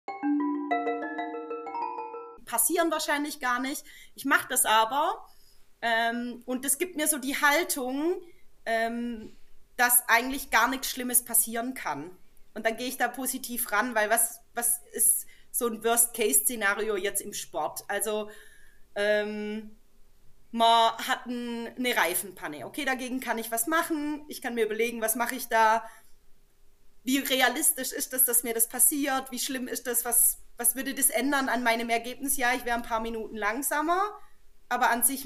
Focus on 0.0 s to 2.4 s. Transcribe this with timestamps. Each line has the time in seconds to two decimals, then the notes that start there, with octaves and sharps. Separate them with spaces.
0.08 G4 G5
0.23 D4
0.40 F4
0.54 F4
0.71 A#4 F5
0.86 A#4 F5
1.02 D#4 D#5
1.18 D#4 F5
1.34 A#4
1.50 A#4
1.66 F4 G5
1.74 A#5
1.81 F4 A5
1.98 A#4 A5
2.14 A#4